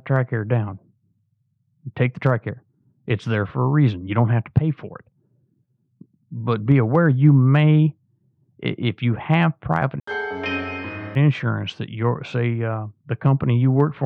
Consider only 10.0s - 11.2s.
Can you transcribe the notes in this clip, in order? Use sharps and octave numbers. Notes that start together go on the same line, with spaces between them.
G#4 A4 F#5 G6 C7
F#2
F#2 C4 D#5
G#2